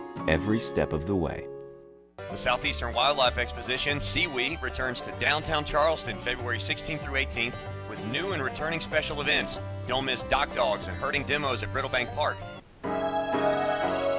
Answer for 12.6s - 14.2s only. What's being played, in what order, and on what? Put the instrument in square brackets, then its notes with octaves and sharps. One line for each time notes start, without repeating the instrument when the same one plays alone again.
[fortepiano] F#2 C#3 G#3 D#4 [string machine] E5 G#5
[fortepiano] F#2 C#3 G#3 D#4 [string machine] D#5 F#5
[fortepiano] F#2 C#3 F#3 C#4 E4 [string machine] C#5 E5